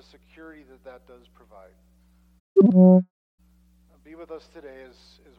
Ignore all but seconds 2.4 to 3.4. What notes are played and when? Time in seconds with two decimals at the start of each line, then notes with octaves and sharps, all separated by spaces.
2.56 G4
2.62 G3
2.67 B3
2.73 F#3